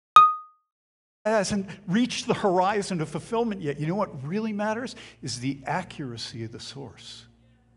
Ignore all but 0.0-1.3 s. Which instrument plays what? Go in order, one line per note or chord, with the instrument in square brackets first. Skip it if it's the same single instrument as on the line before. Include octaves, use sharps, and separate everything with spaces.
[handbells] D#6